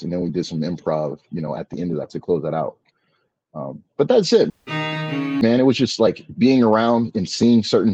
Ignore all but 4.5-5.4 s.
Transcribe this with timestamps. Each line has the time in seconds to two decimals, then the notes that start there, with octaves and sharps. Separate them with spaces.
4.67 D#3 D#4
5.08 C#3 C#4